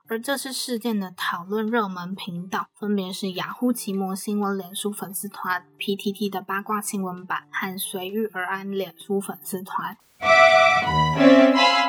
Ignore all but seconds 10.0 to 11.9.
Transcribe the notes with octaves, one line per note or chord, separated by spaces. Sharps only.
E5 F#5 D6
D#2 B5
C4 C#4 D5 E5
F5 G#5 B5 C6 E6